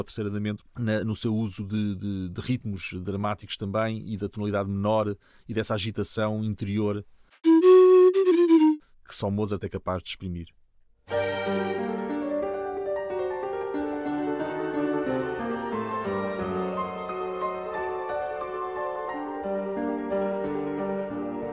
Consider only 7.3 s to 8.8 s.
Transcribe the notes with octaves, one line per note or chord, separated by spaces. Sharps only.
E4
F#4
G4
F#4
E4
F4
E4
D#4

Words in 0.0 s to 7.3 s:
terceiro andamento na, no seu uso de, de, de, ritmos dramáticos também e da tonalidade menor e dessa agitação interior